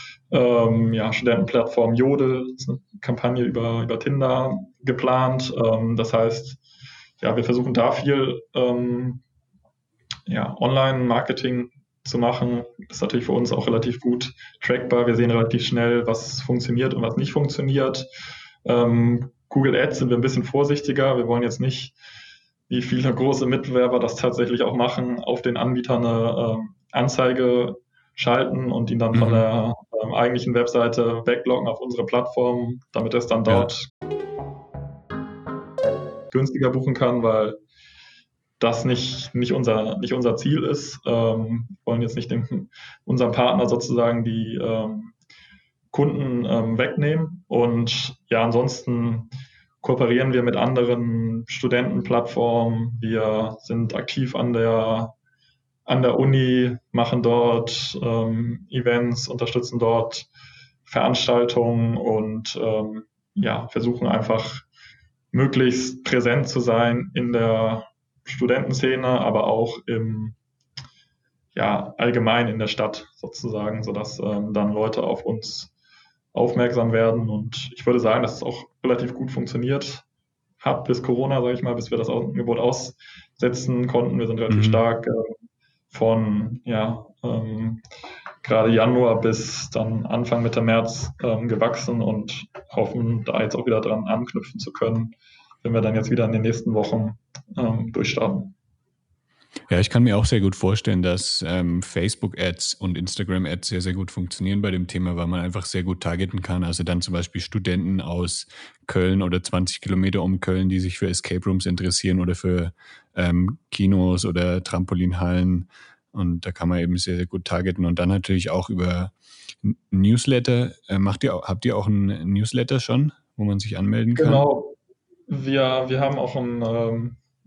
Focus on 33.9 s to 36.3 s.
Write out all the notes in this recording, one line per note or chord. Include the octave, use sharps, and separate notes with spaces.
D#2 D#3 G#3 B3 F#4
G#4
G4
C#2 C#3 E3
C#2 C#3 E3
F#2 D#3 G#3 C4 G#4
F#2 D#3 G#3 C4
C5
G2 D3 F#3 A3 C4 C#5